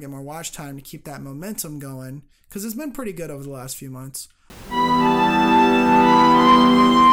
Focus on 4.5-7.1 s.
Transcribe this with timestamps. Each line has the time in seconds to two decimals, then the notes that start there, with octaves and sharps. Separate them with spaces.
4.72 E3 G3 B3 B5
5.05 A5
6.05 B5
6.38 C6
6.71 C6